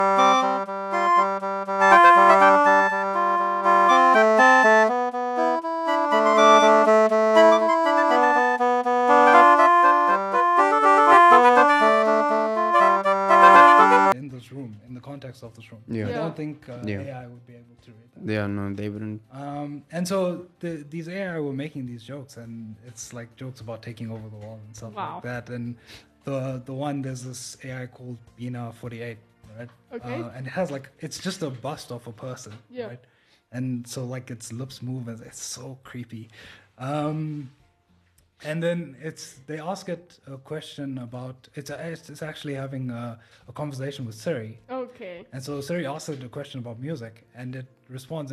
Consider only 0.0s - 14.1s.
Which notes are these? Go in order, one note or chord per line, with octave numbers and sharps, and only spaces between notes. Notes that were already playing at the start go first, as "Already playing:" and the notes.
Already playing: G3
C4 D6
G3
G3
F4 C6
G3
G3
G3
A5
F4 G5
C5
G3
E5
D4 G5
G3 A5
G3
F4
G3
F4
C4 D6
A3 G5
C4 A5
A3
B3
B3
E4
E4
D4 B5
A3 B5
C6
D4 D6
A3
A3
A3
E4 B5
D6
E4
C6
D4 B5
A5
B3 B5
A5
B3
B3
B3
D4
G5
F4 F5
F4 E5
D4 C5
G3 C5
F4 B4
D4 G4
A4
D4 G4
A4
F4 G4
B3 A4
B4
D4 C5
D5
A3
D4
A3
F4
D5
G3 E5
G3 D5
F4 E5
C5
D4 C5
D5
G3 A4
B4